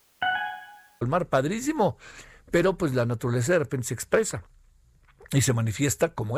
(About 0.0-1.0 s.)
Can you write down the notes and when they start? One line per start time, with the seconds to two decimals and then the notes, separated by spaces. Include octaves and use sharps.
0.22 F#5
0.35 G#5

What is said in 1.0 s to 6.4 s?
al mar, padrísimo. Pero pues la naturaleza de repente se expresa y se manifiesta como